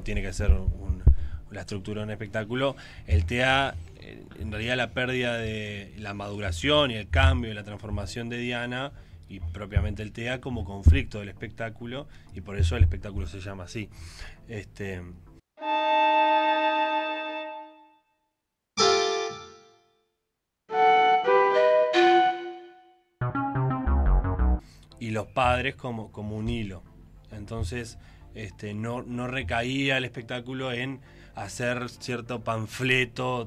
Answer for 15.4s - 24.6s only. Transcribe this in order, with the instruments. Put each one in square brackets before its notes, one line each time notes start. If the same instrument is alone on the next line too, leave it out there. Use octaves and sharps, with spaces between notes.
[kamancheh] D#4 A5
[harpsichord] F4 G4 A4 G#5 D6
[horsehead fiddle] A4 F#5
G4 B4
[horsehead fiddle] B4 [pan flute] D#5
[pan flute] F4 [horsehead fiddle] F#5
[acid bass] B2
C#4
C3
C4
C#2
F#1
F#2
B1